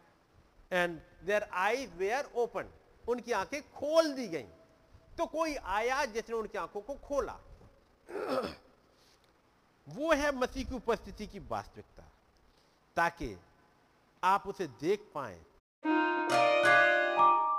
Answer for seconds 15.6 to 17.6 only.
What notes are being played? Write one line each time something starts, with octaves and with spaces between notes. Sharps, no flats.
D#4 F4
D4 F4 A#4 D#5
D4 F4 G4 F#6 G#6 C7
G#5 A#5 D6